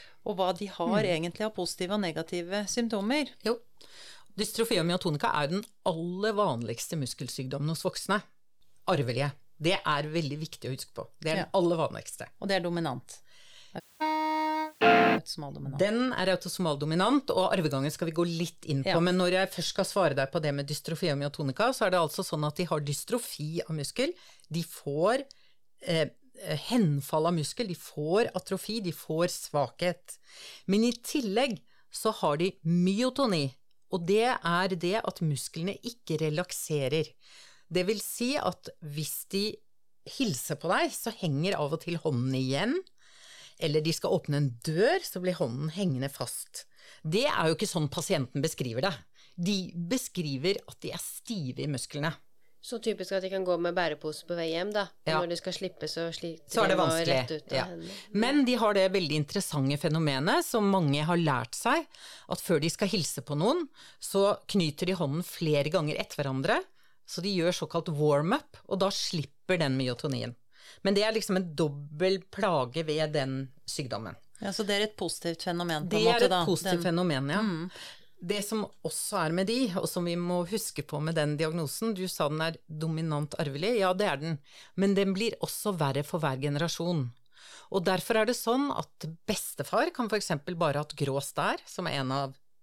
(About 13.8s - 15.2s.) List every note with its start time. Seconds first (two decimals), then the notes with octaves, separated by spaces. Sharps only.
14.01 D#4
14.82 B1 A2 C4 A4 F5 F6